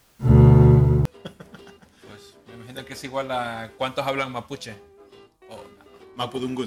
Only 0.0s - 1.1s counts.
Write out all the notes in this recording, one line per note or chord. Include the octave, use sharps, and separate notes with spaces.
D2 B2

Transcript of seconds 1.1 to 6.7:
Pues me imagino que es igual a cuántos hablan mapuche. Mapudungun.